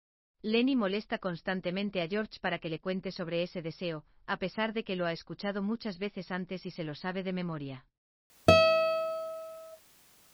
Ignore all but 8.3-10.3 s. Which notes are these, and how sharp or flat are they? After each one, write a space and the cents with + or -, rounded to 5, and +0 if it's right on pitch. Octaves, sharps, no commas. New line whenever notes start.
E5 -35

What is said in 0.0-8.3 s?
Lenny molesta constantemente a George para que le cuente sobre ese deseo, a pesar de que lo ha escuchado muchas veces antes y se lo sabe de memoria.